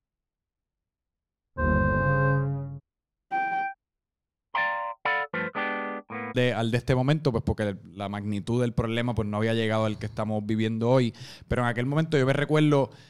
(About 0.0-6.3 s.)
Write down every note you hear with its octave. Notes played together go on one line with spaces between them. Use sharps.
G1 D#2 C5
C#3
G5
D5 E5 F5 G5 A#5 C6
A4 D5 F5 F#5 B5
G2 F3 A3 F4 B4 C5
G#3 B3 D4 G4
A2 A#3 B3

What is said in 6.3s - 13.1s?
de, al de este momento, pues porque la magnitud del problema pues no había llegado al que estamos viviendo hoy. Pero en aquel momento yo me recuerdo